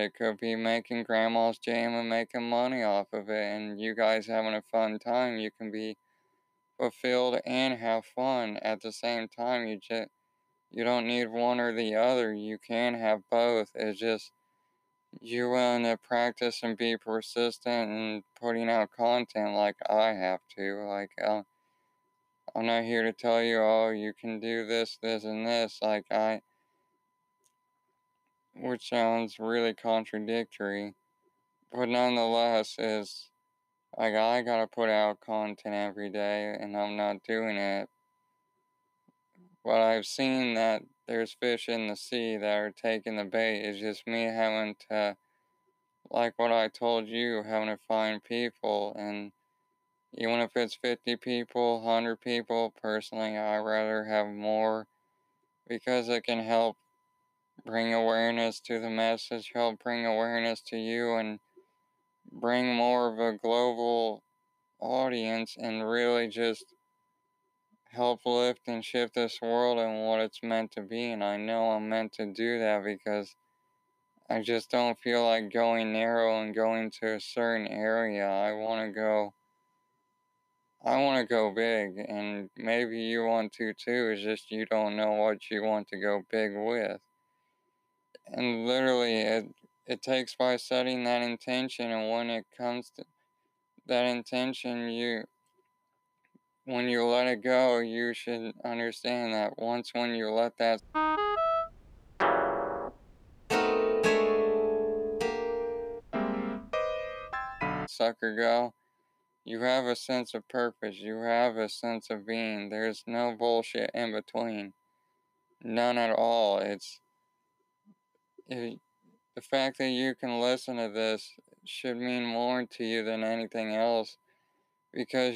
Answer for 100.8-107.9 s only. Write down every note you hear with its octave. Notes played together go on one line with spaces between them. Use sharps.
D#4
G#4
E5
A#2 C#3 E3 F#3 G3
A3 B3 C4 D#4 F#4 A#4
G#3 A3 D4 G#4 C#5 E5
A#3 G4
G3 G#3 A#3 C4 E5
B4 C5 D#5 D6
G5 C6 E6 G#6 A6
B1 D3 F5 B5 B6 D#7